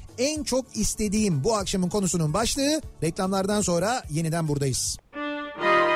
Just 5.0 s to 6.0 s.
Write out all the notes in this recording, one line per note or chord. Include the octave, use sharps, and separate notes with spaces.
D4
D#3 G3 F4 D#5 B5 C6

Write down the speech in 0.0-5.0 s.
En çok istediğim bu akşamın konusunun başlığı. Reklamlardan sonra yeniden buradayız.